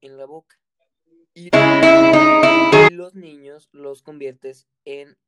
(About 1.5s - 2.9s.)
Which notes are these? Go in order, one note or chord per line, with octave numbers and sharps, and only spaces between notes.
C#3 G#3 C#4 E4
E4
D#4
E4
D#3 F#3 G#4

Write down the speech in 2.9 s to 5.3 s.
los niños los conviertes en